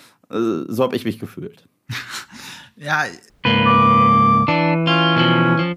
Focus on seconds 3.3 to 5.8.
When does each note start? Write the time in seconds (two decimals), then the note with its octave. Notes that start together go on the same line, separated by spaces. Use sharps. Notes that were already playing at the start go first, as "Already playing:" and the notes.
3.45 C#2 G#2 A#3 B4
3.66 D6
4.48 E3 D4
4.87 C#4 F4
5.16 B2 D#3 F3
5.59 F3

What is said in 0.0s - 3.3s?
äh, so habe ich mich gefühlt. Ja,